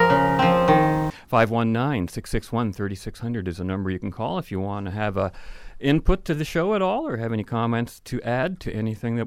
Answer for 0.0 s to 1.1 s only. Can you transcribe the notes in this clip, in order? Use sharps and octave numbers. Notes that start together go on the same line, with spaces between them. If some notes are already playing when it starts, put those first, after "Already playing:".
Already playing: F3 G#4 A#4
C#3
F3 C4
D#3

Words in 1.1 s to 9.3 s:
519 661 3600 is a number you can call if you want to have a input to the show at all or have any comments to add to anything that